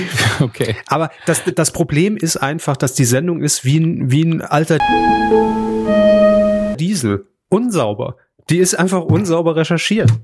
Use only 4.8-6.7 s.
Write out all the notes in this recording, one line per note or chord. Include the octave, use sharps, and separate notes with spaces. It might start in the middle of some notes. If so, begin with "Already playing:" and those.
Already playing: G#5
B3 E4 A4
A3
E4 A4
A3
E4 A4
G#3 D#5